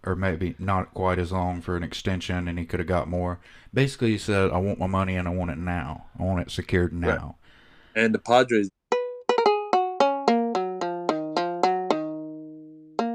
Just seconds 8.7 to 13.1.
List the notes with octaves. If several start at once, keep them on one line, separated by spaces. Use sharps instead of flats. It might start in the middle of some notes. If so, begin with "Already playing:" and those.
B4
B4
A#4
G#4
F#4
C#4
A#3
F#3
F3
D#3
F3
F#3
D#3
A#3